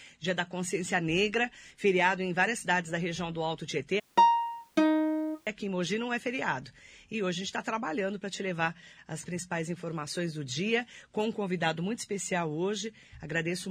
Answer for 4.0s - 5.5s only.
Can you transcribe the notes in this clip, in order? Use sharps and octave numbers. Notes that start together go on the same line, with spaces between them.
A#5
D#4